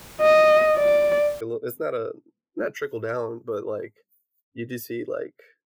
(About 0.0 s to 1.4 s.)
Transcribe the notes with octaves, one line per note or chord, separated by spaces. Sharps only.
D#5
D5